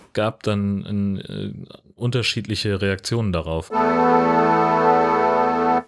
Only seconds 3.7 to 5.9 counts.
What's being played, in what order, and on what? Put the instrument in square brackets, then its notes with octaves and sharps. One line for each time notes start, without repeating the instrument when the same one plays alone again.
[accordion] E2 A3 B3 A4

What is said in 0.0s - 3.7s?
Gab dann äh, unterschiedliche Reaktionen darauf.